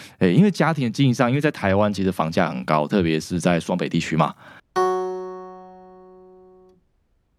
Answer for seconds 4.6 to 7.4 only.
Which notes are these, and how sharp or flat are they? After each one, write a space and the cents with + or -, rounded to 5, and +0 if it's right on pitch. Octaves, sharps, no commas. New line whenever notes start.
F#3 +0 F#4 +0